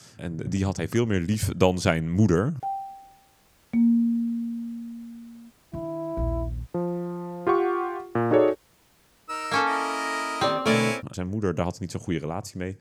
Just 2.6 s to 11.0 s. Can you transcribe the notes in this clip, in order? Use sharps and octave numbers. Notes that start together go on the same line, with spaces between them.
G5
A#3
D#3 D4 E4
A#1 D#2
F3
F4 G4 F#5 C#6
A#2
D#4 F#4 G#4 A4 C#5 D5
D#4 A#4 E6
A#3 C#4 A4
E4 A#4 D#5
D#3 C4 G4 D5
B2 D3 A3 E4 A#4 C#5 D5 G#5